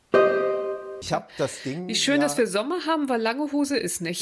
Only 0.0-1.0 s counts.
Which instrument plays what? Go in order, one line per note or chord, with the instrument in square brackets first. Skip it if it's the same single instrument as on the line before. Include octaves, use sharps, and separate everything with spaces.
[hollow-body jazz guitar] G4 C5 D#5